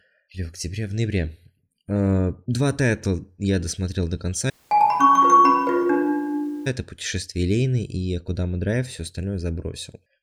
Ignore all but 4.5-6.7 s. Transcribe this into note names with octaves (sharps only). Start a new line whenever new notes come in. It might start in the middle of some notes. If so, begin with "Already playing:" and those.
G#5
A5
B5
C#4 C#6
C#6
F4 B4
C#6
C#4 B5
F4 B4
D4